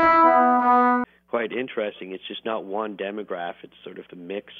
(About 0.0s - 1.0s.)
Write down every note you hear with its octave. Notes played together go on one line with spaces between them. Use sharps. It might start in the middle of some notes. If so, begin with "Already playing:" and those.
Already playing: E4
B3
B3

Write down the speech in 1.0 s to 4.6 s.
quite interesting. It's just not one demographic; it's sort of a mix,